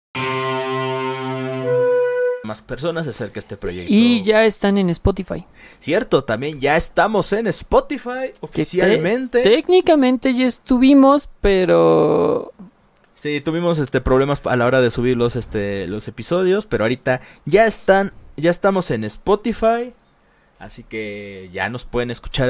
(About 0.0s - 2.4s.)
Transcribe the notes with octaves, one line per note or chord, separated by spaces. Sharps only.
C3
B4